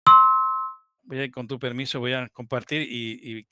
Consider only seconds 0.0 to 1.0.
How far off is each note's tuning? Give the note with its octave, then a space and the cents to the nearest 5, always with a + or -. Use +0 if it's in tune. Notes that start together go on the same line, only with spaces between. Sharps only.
C6 +5 E6 -30